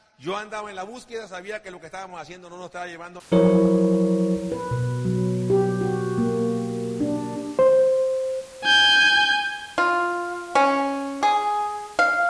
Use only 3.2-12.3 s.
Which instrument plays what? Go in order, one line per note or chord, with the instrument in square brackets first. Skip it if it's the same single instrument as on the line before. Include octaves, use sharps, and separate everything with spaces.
[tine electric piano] F3 F#3 E4 A#4 C5 C#5
[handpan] B4
B2
F#3
G4
F#4
A#3
D4
[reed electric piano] C5
[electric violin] G#5 G6
[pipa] F4
C#4
G#4
F5